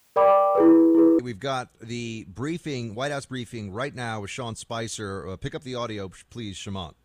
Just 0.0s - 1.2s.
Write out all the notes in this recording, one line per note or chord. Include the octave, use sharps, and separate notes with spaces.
A#4 D5 G5 B5 D6
E4 G#4 B4
E4 G#4 B4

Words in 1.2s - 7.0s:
We've got the briefing, White House briefing right now with Sean Spicer. Uh, pick up the audio, please, Shemant.